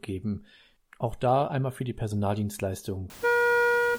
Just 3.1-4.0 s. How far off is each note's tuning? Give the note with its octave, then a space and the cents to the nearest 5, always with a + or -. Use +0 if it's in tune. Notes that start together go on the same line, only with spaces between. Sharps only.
A#4 +45